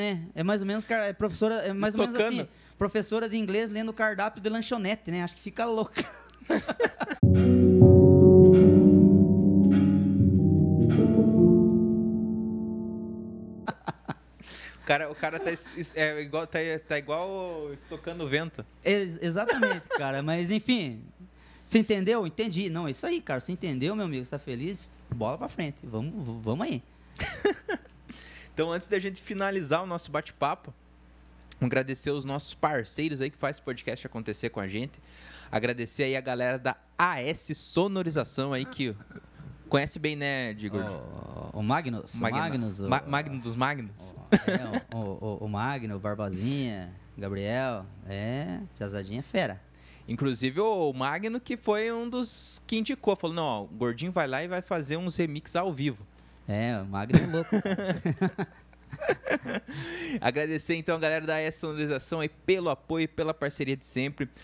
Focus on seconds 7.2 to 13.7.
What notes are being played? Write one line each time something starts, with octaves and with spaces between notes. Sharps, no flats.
F#2
B3
F#3
F#2
C#3
F#3
E3
G2
G2
E3
G2
G2
C#4
D#3
C#4
F#2
D#3
D#3
A#2
A3
A3
F3